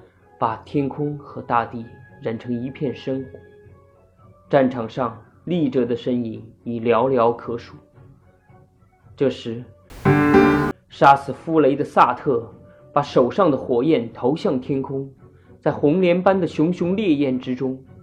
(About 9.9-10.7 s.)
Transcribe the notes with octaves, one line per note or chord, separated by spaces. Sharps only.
D3 G4
D#2 G4